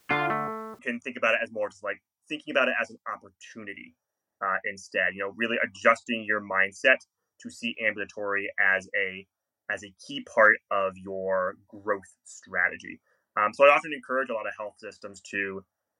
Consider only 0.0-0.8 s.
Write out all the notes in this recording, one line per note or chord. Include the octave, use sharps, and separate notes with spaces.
D3 F4
A3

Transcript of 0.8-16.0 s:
can think about it as more just like thinking about it as an opportunity uh, instead. You know, really adjusting your mindset to see ambulatory as a as a key part of your growth strategy. Um, so I often encourage a lot of health systems to